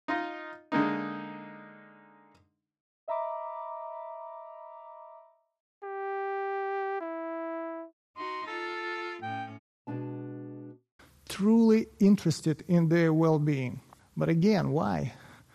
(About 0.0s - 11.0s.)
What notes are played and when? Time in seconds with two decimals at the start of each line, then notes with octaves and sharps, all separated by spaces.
0.08 D#4 F4 D#5
0.72 D3 G#3 A#3 D#4
3.08 D#5 E5 A#5 B5 D6
5.83 G4
7.01 E4
8.17 D#4 F#4 C6
8.47 F4 A4
9.23 A2 C#4 G5
9.87 B2 G#3 D4 A5